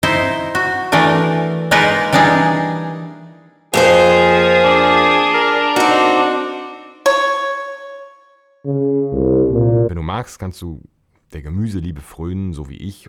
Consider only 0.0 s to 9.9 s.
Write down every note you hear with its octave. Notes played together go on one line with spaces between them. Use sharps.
D#4 E4 C5
F#4
E3 A3 D4 A#4
G#3 A#3 D#4 F4 A#4 B4
E3 G3 D4 D#4 G#4
F2 F3 A#3 G#4 C5
D4
A#4
C4 D#4 F#4
C#5
C#3
C2
A#2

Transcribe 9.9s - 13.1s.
wenn du magst, kannst du der Gemüseliebe frönen, so wie ich,